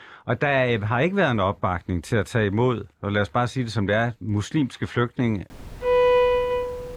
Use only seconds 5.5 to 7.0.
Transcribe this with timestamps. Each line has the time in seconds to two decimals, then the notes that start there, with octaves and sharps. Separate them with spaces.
5.83 B4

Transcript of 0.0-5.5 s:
Og der øh, har ikke været en opbakning til at tage imod, og lad os bare sige det som det er, muslimske flygtninge.